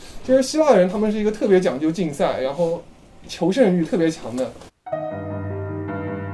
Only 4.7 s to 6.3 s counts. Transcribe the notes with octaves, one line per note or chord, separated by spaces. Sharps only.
F#5
D#3 D#5
G2
G2
G3
D#3
G2
G2